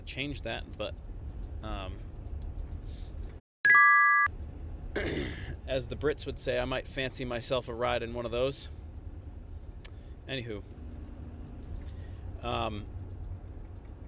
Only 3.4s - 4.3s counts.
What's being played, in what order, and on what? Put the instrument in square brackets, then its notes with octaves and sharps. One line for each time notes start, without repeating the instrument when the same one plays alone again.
[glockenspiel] G#6
B6
D6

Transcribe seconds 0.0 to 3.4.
to change that, but. Um,